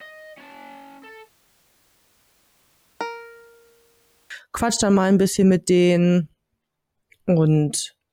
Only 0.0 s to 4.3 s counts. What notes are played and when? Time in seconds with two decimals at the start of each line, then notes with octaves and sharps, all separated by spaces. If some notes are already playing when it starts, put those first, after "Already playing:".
0.01 D#5
0.38 C#4 A5
1.03 A4
3.01 A#4